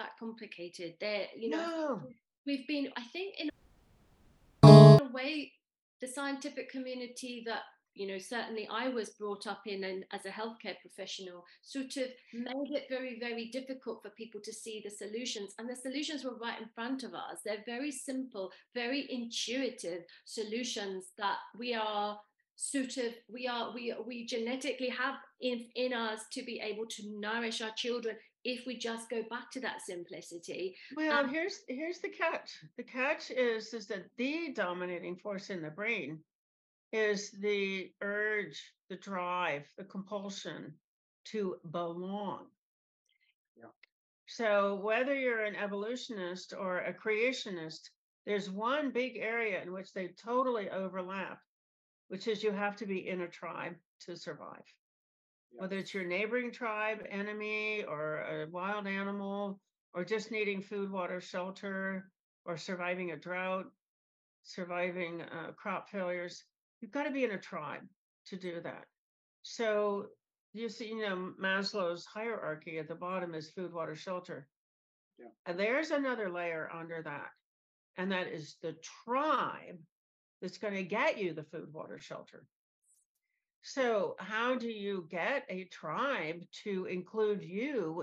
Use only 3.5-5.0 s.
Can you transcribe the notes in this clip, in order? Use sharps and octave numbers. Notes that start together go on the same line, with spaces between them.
D3 G#3 A3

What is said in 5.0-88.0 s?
a way the scientific community that you know certainly I was brought up in and as a healthcare professional sort of made it very very difficult for people to see the solutions and the solutions were right in front of us. They're very simple, very intuitive solutions that we are sort of we are we we genetically have in in us to be able to nourish our children if we just go back to that simplicity Well, Um, here's here's the catch. The catch is is that the dominating force in the brain is the urge, the drive, the compulsion to belong. Yeah. So whether you're an evolutionist or a creationist, there's one big area in which they totally overlap. Which is you have to be in a tribe to survive. Whether it's your neighboring tribe, enemy, or a wild animal, or just needing food, water, shelter, or surviving a drought, surviving uh, crop failures, you've got to be in a tribe to do that. So you see, you know, Maslow's hierarchy at the bottom is food, water, shelter. Yeah. And there's another layer under that. And that is the tribe that's going to get you the food, water, shelter. So, how do you get a tribe to include you